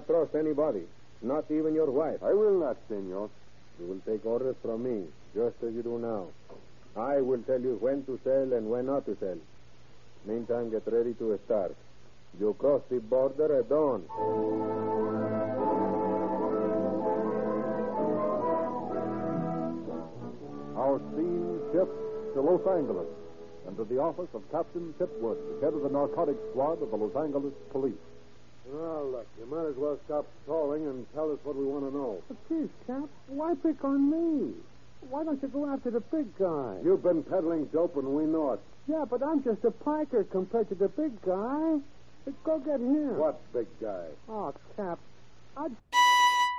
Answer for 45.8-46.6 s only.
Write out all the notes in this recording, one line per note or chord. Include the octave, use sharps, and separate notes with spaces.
B5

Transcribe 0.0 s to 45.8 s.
trust anybody, not even your wife. I will not, senor. You will take orders from me, just as you do now. I will tell you when to sell and when not to sell. Meantime, get ready to start. You cross the border at dawn. Scene shifts to Los Angeles and to the office of Captain Chitwood, head of the narcotics squad of the Los Angeles Police. Well, look, you might as well stop stalling and tell us what we want to know. But Please, Cap, why pick on me? Why don't you go after the big guy? You've been peddling dope and we know it. Yeah, but I'm just a piker compared to the big guy. Go get him. What big guy? Oh, Cap, I'd